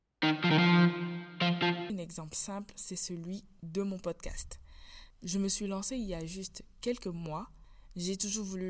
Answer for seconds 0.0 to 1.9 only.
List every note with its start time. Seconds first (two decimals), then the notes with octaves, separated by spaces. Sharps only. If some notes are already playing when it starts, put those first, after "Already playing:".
0.23 D#3
0.44 F3
0.51 D#3
0.59 F3
1.41 F3
1.62 F3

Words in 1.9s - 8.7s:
un exemple simple, c'est celui de mon podcast. Je me suis lancée il y a juste quelques mois. J'ai toujours voulu